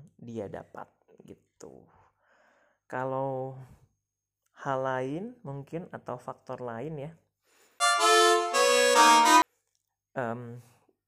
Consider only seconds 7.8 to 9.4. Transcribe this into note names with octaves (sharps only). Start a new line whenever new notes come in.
D5 F5
F4 A4
B3 C#5
A#3 D#4 A#5
D#4 F4 B5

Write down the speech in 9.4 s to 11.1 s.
Um,